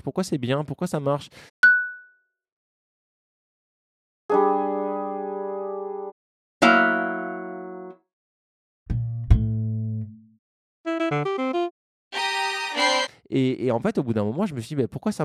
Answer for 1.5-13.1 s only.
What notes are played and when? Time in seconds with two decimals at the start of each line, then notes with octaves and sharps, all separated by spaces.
1.63 F#6
4.29 G3 D4 G#4
6.62 F#3 A#3 E4 F5
8.90 A#2
9.30 A2
10.86 E4
11.00 E4
11.11 D3
11.25 G4
11.38 C4
11.53 F4
12.14 G4 A#5 D#6
12.75 C4 D4 G5 B5 C7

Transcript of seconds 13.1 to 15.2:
Et, et, en fait au bout d'un moment je me suis dit mais pourquoi ça